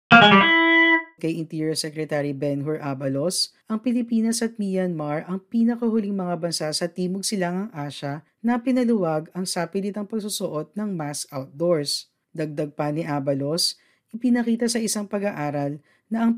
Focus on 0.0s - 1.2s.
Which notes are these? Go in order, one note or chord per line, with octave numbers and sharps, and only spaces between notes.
A#3
G#3
G3
E4